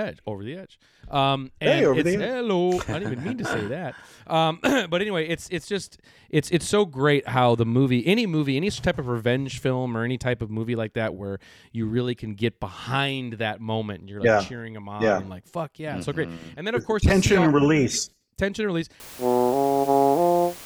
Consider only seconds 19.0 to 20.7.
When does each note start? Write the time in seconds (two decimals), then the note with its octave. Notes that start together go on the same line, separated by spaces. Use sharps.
19.21 B2
19.53 C#3
19.86 C#3
20.17 F3